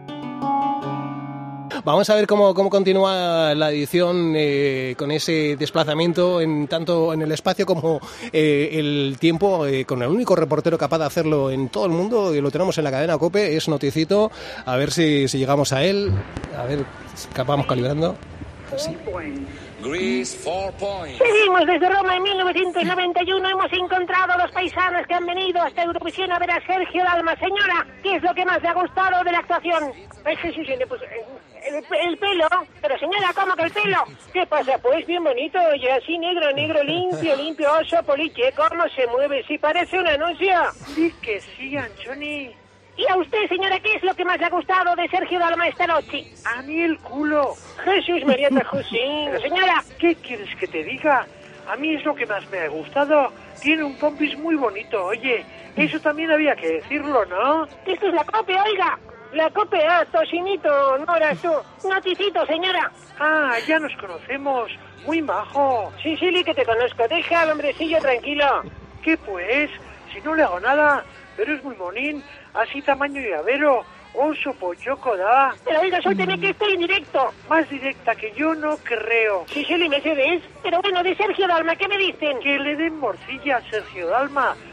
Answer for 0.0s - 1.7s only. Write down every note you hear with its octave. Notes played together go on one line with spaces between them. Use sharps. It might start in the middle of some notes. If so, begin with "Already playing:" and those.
Already playing: C#3 F#3
D4
B3
C#4
D4
C#3 G#3 B3 D4